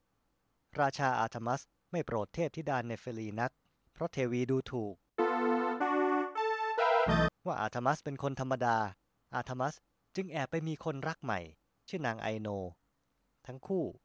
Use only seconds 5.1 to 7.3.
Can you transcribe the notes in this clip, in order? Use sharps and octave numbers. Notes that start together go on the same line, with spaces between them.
B3 F4 A4
D4 F#4
A4 A5
A#4 B4 E5 F5 G5
B1 E3 A3 D#5 G6 A6